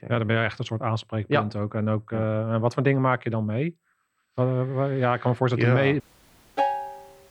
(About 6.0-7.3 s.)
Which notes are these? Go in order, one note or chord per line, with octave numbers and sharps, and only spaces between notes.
G4 C#5 G#5 A#5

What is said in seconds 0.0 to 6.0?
zeg. ja, dan ben je echt een soort aanspreekpunt ook. En ook, wat voor dingen maak je dan mee? Ja, ik kan me voorstellen Ja.